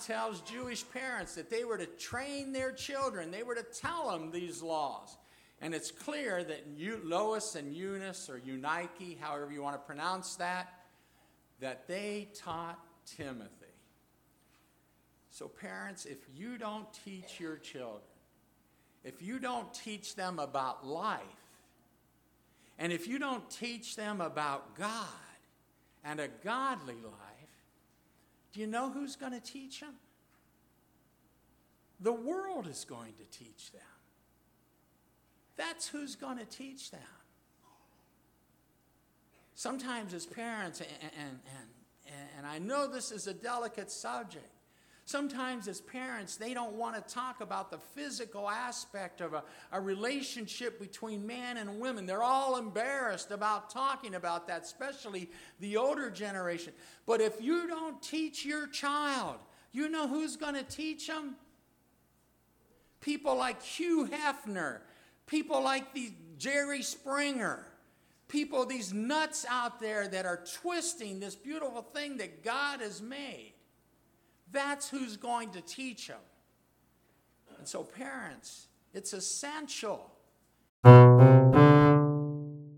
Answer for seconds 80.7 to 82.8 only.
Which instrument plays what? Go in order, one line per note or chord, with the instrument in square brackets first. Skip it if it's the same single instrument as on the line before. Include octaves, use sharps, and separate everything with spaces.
[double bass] B2
C3
D3